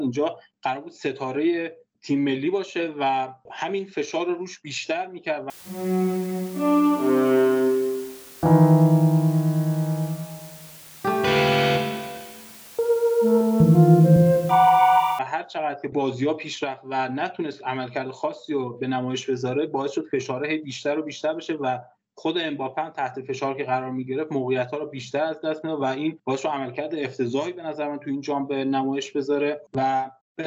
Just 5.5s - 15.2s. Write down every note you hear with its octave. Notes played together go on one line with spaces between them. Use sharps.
F#3
D4
C3
D#3 E3
A3 G4
F4 B4
A#4
A3
D#3 E3
F4
C5
F#5 A#5 B5 D6